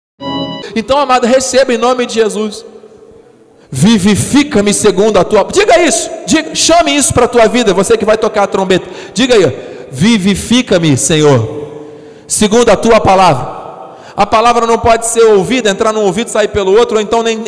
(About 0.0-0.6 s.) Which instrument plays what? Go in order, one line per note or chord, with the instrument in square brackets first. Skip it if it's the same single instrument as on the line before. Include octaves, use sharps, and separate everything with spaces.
[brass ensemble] F2 C3 E3 G#3 C#4 [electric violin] B5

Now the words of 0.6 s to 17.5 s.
Então, amado, receba em nome de Jesus. Vivifica-me segundo a tua. Diga isso. Diga, chame isso para a tua vida. Você que vai tocar a trombeta. Diga aí. Vivifica-me, Senhor segundo a tua palavra. A palavra não pode ser ouvida, entrar num ouvido, sair pelo outro, ou então nem